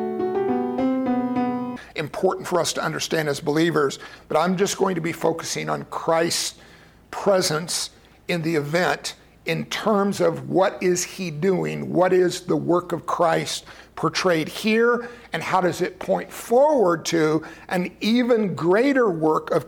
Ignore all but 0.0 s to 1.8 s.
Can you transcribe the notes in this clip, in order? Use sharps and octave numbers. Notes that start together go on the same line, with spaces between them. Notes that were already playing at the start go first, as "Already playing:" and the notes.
Already playing: A3 F#4
F#4
G4
B3
C4
B3
B3